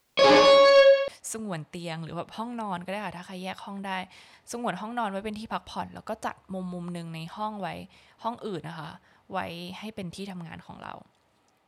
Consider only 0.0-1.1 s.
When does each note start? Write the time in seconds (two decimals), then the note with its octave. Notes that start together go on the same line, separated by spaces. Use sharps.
0.19 C#5
0.24 G#4
0.29 D4
0.34 C#5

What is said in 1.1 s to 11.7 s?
สงวนเตียงหรือแบบห้องนอนก็ได้ค่ะถ้าใครแยกห้องได้สงวนห้องนอนไว้เป็นที่พักผ่อน แล้วก็จัดมุมมุมหนึ่งในห้องไว้ห้องอื่นนะคะไว้ให้เป็นที่ทำงานของเรา